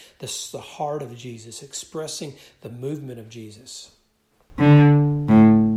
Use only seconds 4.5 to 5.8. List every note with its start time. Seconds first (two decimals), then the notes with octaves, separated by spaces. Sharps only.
4.59 D3
5.28 A2